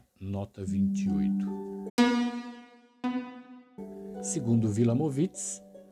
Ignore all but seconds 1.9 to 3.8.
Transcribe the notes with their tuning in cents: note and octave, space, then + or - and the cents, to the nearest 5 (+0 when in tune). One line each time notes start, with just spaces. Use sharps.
B3 -40
B3 +20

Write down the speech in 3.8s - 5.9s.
Segundo Vilamovitz,